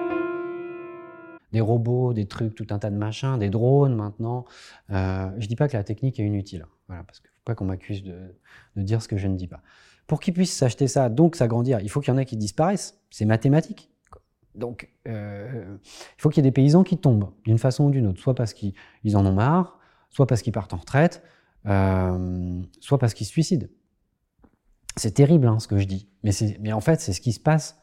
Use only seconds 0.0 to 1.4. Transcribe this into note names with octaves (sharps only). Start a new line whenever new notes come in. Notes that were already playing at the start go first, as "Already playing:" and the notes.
Already playing: E4 F4
F4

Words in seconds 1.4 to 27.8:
des robots, des trucs, tout un tas de machins, des drones maintenant. Euh, je dis pas que la technique est inutile, voilà, parce qu'il faut pas qu'on m'accuse de, de, dire ce que je ne dis pas. Pour qu'ils puissent s'acheter ça, donc s'agrandir, il faut qu'il y en ait qui disparaissent. C'est mathématique. Donc, euh, il faut qu'il y ait des paysans qui tombent d'une façon ou d'une autre, soit parce qu'ils en ont marre, soit parce qu'ils partent en retraite, euh, soit parce qu'ils se suicident. C'est terrible hein, ce que je dis, mais, en fait c'est ce qui se passe